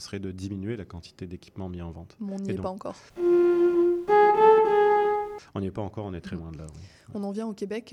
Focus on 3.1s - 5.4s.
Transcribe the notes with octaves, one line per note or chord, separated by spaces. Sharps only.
F4
G#4
A4
G#4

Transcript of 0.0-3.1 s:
serait de diminuer la quantité d'équipements mis en vente. Mais on n'y est donc, pas encore.